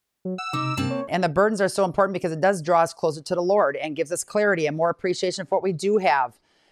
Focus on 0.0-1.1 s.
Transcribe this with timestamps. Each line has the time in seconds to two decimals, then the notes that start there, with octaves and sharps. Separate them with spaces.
0.25 F#3
0.38 F#5 E6
0.53 C3 D#4 D6
0.77 G2 A#3 C4 A5
0.90 C#5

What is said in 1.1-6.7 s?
And the burdens are so important because it does draw us closer to the Lord and gives us clarity and more appreciation for what we do have.